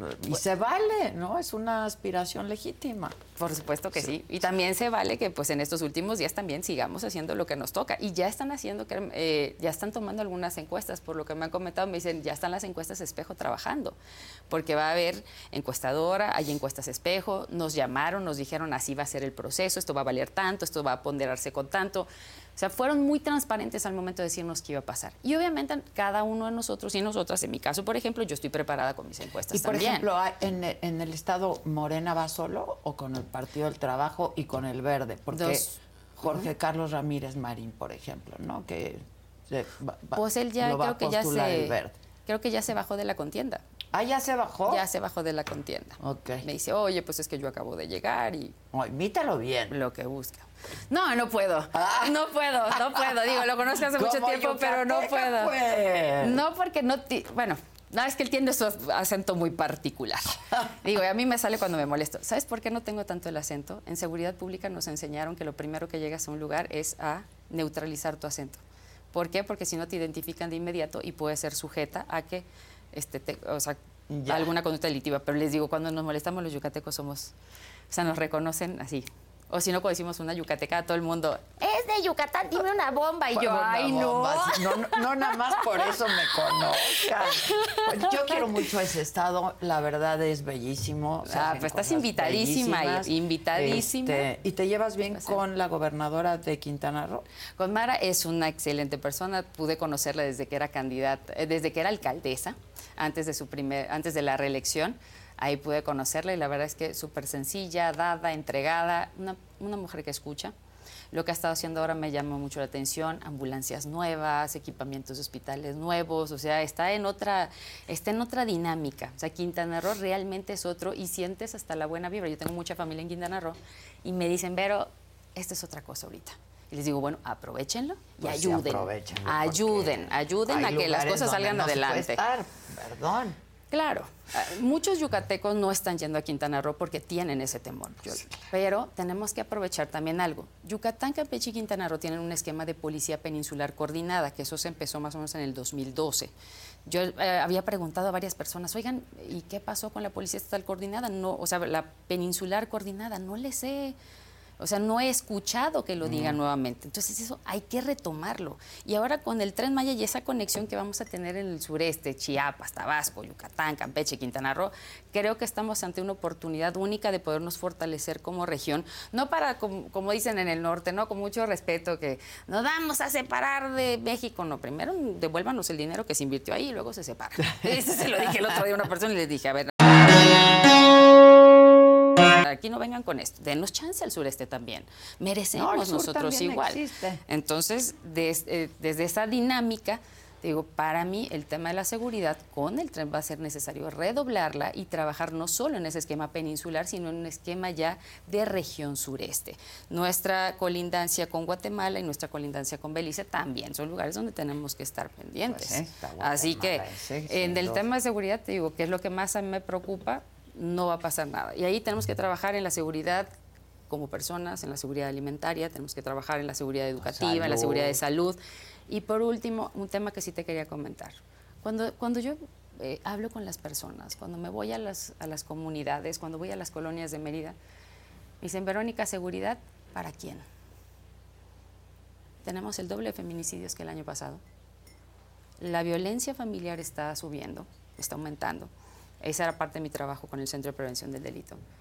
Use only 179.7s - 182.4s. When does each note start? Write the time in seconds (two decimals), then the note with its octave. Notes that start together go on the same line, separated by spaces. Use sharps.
179.80 D#2
180.08 F#3
180.64 C#4
182.17 F3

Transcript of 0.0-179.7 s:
y pues se vale, ¿no? Es una aspiración legítima. Por supuesto que sí. Y también se vale que, pues, en estos últimos días también sigamos haciendo lo que nos toca. Y ya están haciendo, que eh, ya están tomando algunas encuestas, por lo que me han comentado, me dicen, ya están las encuestas espejo trabajando, porque va a haber encuestadora, hay encuestas espejo, nos llamaron, nos dijeron, así va a ser el proceso, esto va a valer tanto, esto va a ponderarse con tanto. O sea, fueron muy transparentes al momento de decirnos qué iba a pasar. Y obviamente cada uno de nosotros y nosotras, en mi caso, por ejemplo, yo estoy preparada con mis encuestas y por también. ejemplo, en, en, el Estado Morena va solo o con el Partido del Trabajo y con el Verde? Porque Jorge Carlos Ramírez Marín, por ejemplo, ¿no? Que pues él ya creo que ya se creo que ya se bajó de la contienda. Ah, ya se bajó. Ya se bajó de la contienda. Ok. Me dice, oye, pues es que yo acabo de llegar y. Oh, invítalo bien. Lo que busca. No, no puedo. Ah. No puedo, no puedo. Digo, lo conozco hace mucho tiempo, pero no puedo. Pues. No, porque no. Bueno, no, es que él tiene su acento muy particular. Digo, y a mí me sale cuando me molesto. ¿Sabes por qué no tengo tanto el acento? En seguridad pública nos enseñaron que lo primero que llegas a un lugar es a neutralizar tu acento. ¿Por qué? Porque si no te identifican de inmediato y puede ser sujeta a que este, o sea, alguna conducta delictiva. Pero les digo, cuando nos molestamos los yucatecos somos, o sea, nos reconocen así. O si no, cuando decimos una yucateca, todo el mundo, es de Yucatán, dime una bomba. Y yo, ay, no. no. no. nada más por eso me conozcan. Yo quiero mucho ese estado, la verdad es bellísimo. Ah, pues estás invitadísima, invitadísima. Este, ¿Y te llevas bien con la gobernadora de Quintana Roo? Con Mara es una excelente persona, pude conocerla desde que era candidata, eh, desde que era alcaldesa antes de, su primer, antes de la reelección. Ahí pude conocerla y la verdad es que súper sencilla, dada, entregada, una, una mujer que escucha. Lo que ha estado haciendo ahora me llama mucho la atención, ambulancias nuevas, equipamientos de hospitales nuevos, o sea, está en otra, está en otra dinámica. O sea, Quintana Roo realmente es otro y sientes hasta la buena vibra. Yo tengo mucha familia en Quintana Roo y me dicen, pero esta es otra cosa ahorita. Y les digo, bueno, aprovechenlo y pues ayuden. ayuden, ayuden a que las cosas salgan adelante. perdón. Claro, eh, muchos yucatecos no están yendo a Quintana Roo porque tienen ese temor. Pero tenemos que aprovechar también algo. Yucatán, Campeche y Quintana Roo tienen un esquema de policía peninsular coordinada, que eso se empezó más o menos en el 2012. Yo eh, había preguntado a varias personas, oigan, ¿y qué pasó con la policía estatal coordinada? No, o sea, la peninsular coordinada, no les sé O sea, no he escuchado que lo digan nuevamente. Entonces eso hay que retomarlo. Y ahora con el tren Maya y esa conexión que vamos a tener en el sureste, Chiapas, Tabasco, Yucatán, Campeche, Quintana Roo, creo que estamos ante una oportunidad única de podernos fortalecer como región. No para, como, como dicen en el norte, ¿no? Con mucho respeto, que nos vamos a separar de México. No, primero devuélvanos el dinero que se invirtió ahí y luego se separa. Eso se lo dije el otro día a una persona y les dije, a ver,